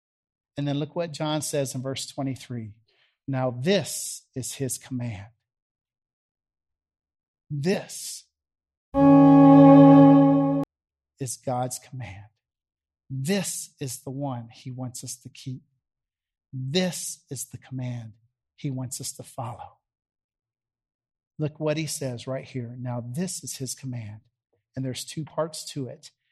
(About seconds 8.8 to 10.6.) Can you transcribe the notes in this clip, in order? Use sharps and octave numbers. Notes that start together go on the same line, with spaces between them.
D#3 C#4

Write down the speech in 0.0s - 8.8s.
And then look what John says in verse 23 now, this is his command. This